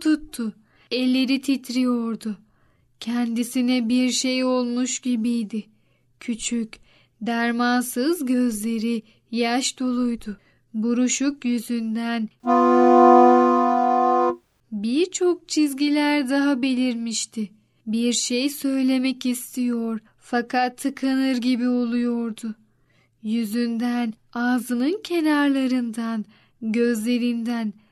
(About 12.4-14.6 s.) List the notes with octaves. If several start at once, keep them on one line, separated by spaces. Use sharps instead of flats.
B3 F4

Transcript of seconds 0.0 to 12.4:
tuttu. Elleri titriyordu. Kendisine bir şey olmuş gibiydi. Küçük, dermansız gözleri yaş doluydu. Buruşuk yüzünden